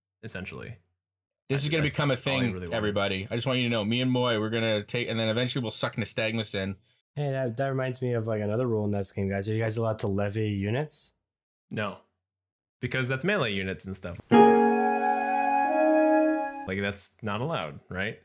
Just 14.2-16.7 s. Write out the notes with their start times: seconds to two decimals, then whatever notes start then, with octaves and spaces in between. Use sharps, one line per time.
14.32 A#3 C#4 G#4 F#5 G#5
15.66 D#4